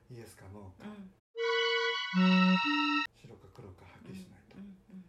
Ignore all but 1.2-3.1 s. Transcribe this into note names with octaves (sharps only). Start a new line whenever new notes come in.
A#4 B5 C#6 F#6
F#3 A#5 E6
D4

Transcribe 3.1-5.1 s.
白か黒かはっきりしないと、うん